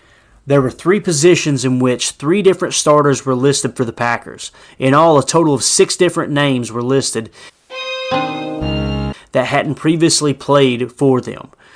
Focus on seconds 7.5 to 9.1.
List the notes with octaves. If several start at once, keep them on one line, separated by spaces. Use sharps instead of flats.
C5 D#6
B2 D#3 C4 D4 D#4
C#2 F6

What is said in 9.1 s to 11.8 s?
that hadn't previously played for them.